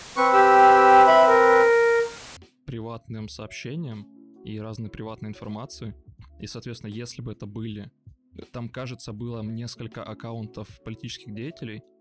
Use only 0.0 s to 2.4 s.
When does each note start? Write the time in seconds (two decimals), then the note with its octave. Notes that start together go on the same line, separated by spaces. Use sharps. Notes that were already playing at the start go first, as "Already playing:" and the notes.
0.16 C4 B4 C#6
0.33 G4 E6
1.07 E5 B5
1.27 A#4